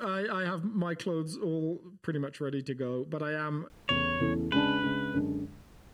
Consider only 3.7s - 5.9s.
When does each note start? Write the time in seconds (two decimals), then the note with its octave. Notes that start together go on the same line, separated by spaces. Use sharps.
3.89 E2 C#3 E3 A3 C#5
4.20 E2 C#3 E3 A3
4.51 C#3 G#3 D4 B4
4.82 C#3 G#3 D4
5.13 F#2 D3 G#3 D4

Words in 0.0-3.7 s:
am. I, I have my clothes all pretty much ready to go, but I am.